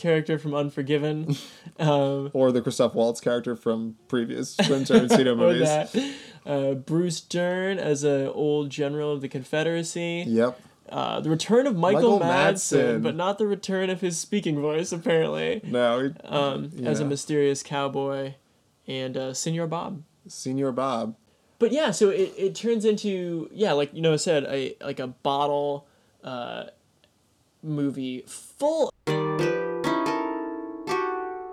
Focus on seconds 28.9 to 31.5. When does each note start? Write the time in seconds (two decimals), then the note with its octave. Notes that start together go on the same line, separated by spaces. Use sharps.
29.07 D#3 G3 D5
29.39 F3 G4 B4
29.84 C#4 D#4 E4
30.06 A4 A#4
30.87 F#4 G4 A4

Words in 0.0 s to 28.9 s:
character from Unforgiven, um, or the christoph waltz character from previous quentin tarantino movies that. Uh, Bruce Dern as an old general of the Confederacy. yep Uh, the return of Michael, Michael Madsen, Madsen. but not the return of his speaking voice, apparently, no he- um, as a mysterious cowboy. And uh, Senor Bob. senior bob but yeah, so it, it turns into yeah, like you know, I said a like a bottle uh, movie full